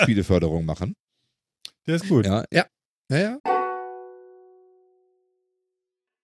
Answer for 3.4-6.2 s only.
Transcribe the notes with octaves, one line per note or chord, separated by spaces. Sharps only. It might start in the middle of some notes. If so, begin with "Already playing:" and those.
F#4 B4 F#5 A5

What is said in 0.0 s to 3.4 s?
Spieleförderung machen. Der ist gut. Ja, ja, ja.